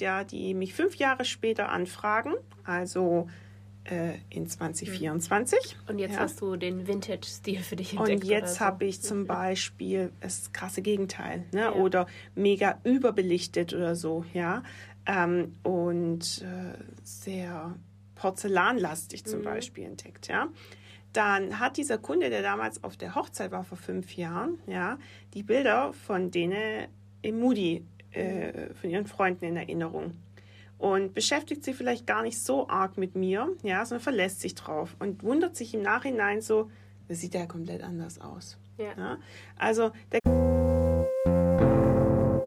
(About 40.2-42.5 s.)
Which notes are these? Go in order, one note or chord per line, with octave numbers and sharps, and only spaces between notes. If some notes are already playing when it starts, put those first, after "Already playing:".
E2 B3 C5
F2
F#1 A2 C3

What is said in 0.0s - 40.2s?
ja, die mich fünf Jahre später anfragen, also äh, in 2024. Und jetzt ja. hast du den Vintage-Stil für dich entdeckt. Und jetzt so. habe ich zum Beispiel das krasse Gegenteil, ne? Ja. Oder mega überbelichtet oder so, ja. Ähm, und äh, sehr porzellanlastig zum mhm. Beispiel entdeckt, ja dann hat dieser Kunde, der damals auf der Hochzeit war vor fünf Jahren, ja, die Bilder von denen im Moody, äh, von ihren Freunden in Erinnerung. Und beschäftigt sich vielleicht gar nicht so arg mit mir, ja, sondern verlässt sich drauf und wundert sich im Nachhinein so, das sieht ja komplett anders aus. Ja. ja. Also da